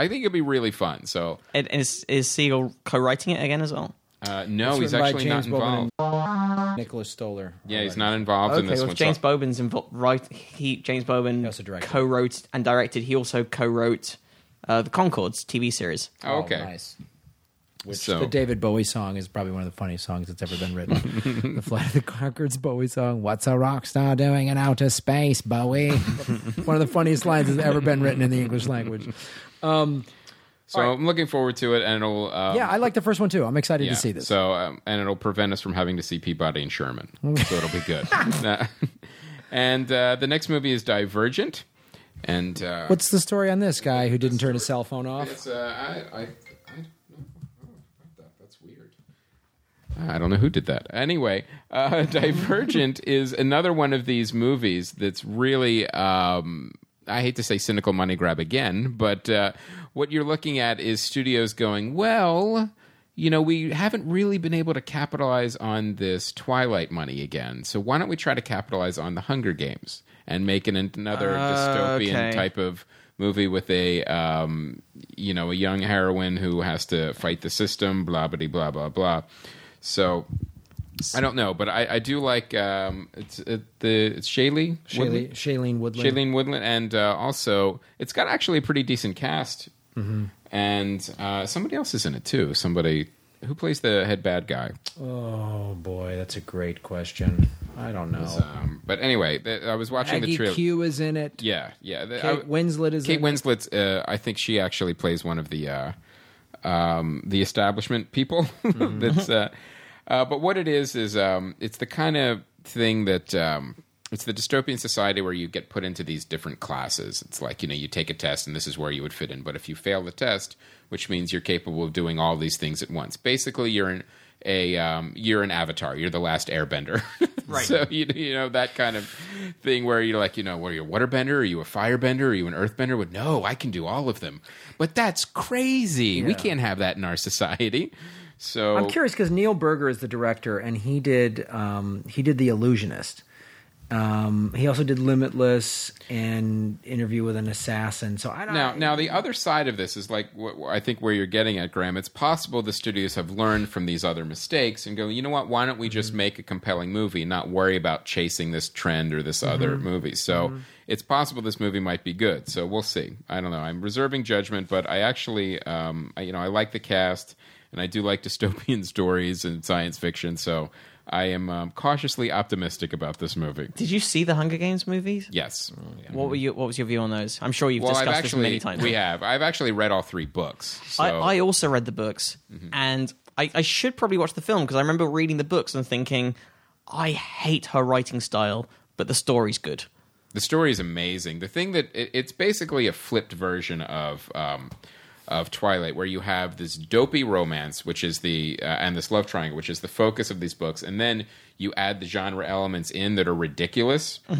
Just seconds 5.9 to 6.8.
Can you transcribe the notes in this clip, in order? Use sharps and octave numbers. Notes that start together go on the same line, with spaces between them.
D#3
D#3
G#3
G3
G3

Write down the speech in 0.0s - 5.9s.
I think it'd be really fun. So And is is Segel co-writing it again as well? Uh, no, It's he's written by actually not James Bobin and involved.